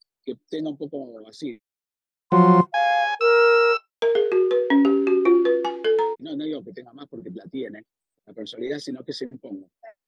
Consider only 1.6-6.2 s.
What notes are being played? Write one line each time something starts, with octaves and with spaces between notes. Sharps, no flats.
F3 F#3 C6
F5 G#5
A#4 E6
A#4
G#4
F#4
B4
C#4
G4
F#4
F4
B4
G#5
A4
A#5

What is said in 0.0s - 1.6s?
que tenga un poco así.